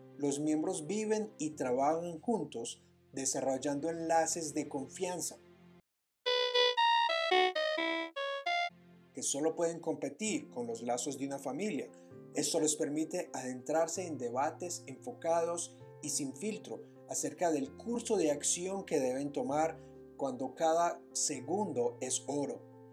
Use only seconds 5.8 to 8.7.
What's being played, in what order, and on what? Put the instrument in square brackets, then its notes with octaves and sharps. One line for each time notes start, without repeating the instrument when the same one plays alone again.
[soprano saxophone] B4
B4
A#5
E5
F#4
D#5
E4
C#5
F5